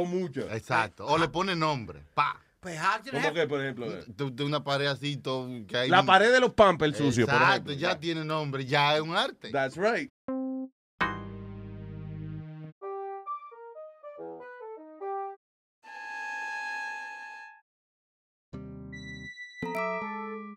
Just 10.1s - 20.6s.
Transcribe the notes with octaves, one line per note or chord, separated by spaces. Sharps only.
C4
G#1 C#2 D#3 E3 G3 D#4 F#4 C6
G4
D6
A#4
D#5
D5
E2
B4
A4
D#4
G4
G#5 A5
D#2 C3 G3
B6
F3 B3 C4 A4 A#5
F#3 E5 D6 B6 D7
G#3 A4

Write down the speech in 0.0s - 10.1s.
mucha. Exacto. O le pone nombre. Pa. Pues ¿Cómo que, por ejemplo? De, de una pared así, todo, que hay La un- pared de los Pampers sucios, por Exacto, ejemplo. ya tiene nombre, ya es un arte. That's right.